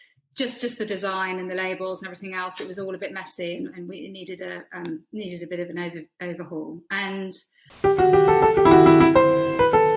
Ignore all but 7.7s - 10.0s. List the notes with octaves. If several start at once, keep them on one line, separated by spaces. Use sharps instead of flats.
G4
F#4
G4
A4
A4
G4
E4
F#4
E4
E4
C5
B4
A4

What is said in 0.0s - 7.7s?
just just the design and the labels and everything else it was all a bit messy and, and we needed a um, needed a bit of an over, overhaul. And